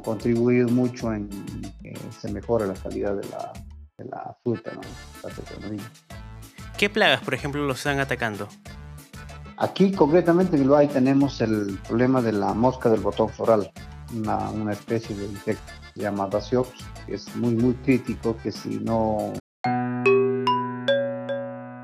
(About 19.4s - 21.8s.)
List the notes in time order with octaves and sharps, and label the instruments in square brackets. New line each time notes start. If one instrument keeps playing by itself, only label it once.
[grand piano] B2 [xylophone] F#5
[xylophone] G4
B5
C#5
C#5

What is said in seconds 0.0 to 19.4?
contribuido mucho en que se mejore la calidad de la, de la fruta, ¿no? ¿Qué plagas, por ejemplo, los están atacando? Aquí, concretamente en Valle, tenemos el problema de la mosca del botón floral, una, una especie de insecto llamada Siops, que es muy, muy crítico, que si no,